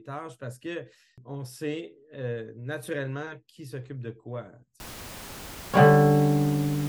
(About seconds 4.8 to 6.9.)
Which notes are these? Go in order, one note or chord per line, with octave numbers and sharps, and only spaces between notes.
D3 G3 C#4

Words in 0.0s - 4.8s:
tâches parce que on sait euh, naturellement qui s'occupe de quoi.